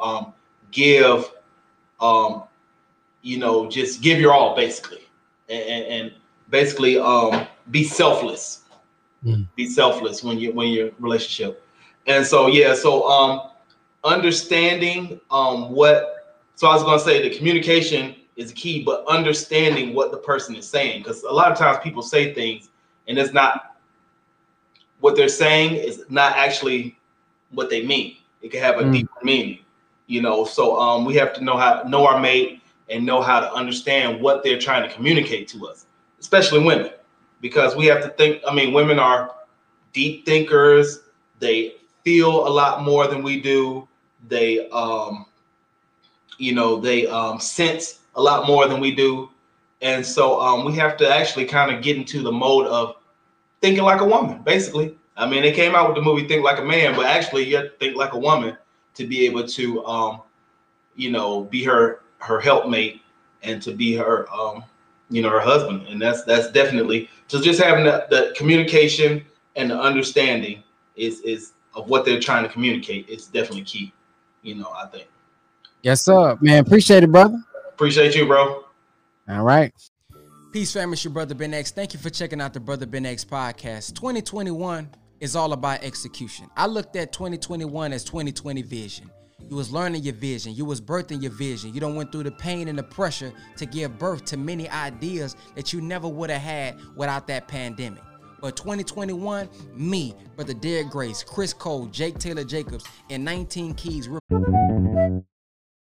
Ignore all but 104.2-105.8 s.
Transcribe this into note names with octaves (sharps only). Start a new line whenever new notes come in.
F#2 A4
B4
F#2
A2 F#5
F#2
A2
F#2
A2
F#2 E5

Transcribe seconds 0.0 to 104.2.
um, give um, you know just give your all basically and, and, and basically um, be selfless be selfless when you when you're in a relationship and so yeah so um understanding um what so i was going to say the communication is key, but understanding what the person is saying. Because a lot of times people say things and it's not what they're saying is not actually what they mean. It can have a mm. deeper meaning, you know. So um, we have to know how know our mate and know how to understand what they're trying to communicate to us, especially women, because we have to think. I mean, women are deep thinkers. They feel a lot more than we do. They, um, you know, they um, sense a lot more than we do, and so um, we have to actually kind of get into the mode of thinking like a woman, basically. I mean, they came out with the movie Think Like a Man, but actually you have to think like a woman to be able to um, you know, be her her helpmate and to be her um, you know, her husband. And that's that's definitely so just having the, the communication and the understanding is is of what they're trying to communicate is definitely key, you know, I think. Yes, sir. Man, appreciate it, brother. Appreciate you, bro. All right. Peace, family. It's your brother Ben X. Thank you for checking out the Brother Ben X podcast. 2021 is all about execution. I looked at 2021 as 2020 vision. You was learning your vision. You was birthing your vision. You don't went through the pain and the pressure to give birth to many ideas that you never would have had without that pandemic. But 2021, me, Brother Derek Grace, Chris Cole, Jake Taylor Jacobs, and 19 Keys, we're